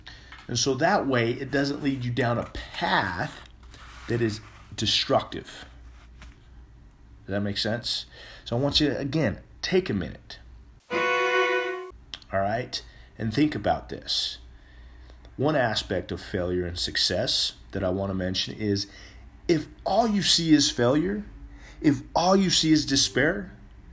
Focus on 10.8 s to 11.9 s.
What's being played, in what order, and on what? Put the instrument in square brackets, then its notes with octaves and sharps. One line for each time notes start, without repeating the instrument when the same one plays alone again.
[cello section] F4 F#4 [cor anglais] B4